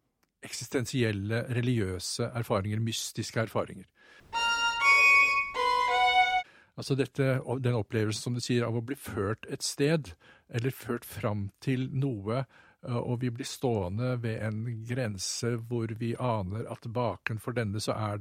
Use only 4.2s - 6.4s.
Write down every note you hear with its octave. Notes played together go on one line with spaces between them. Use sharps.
A#5 F6
C#6 D#7
B4 C6
F#5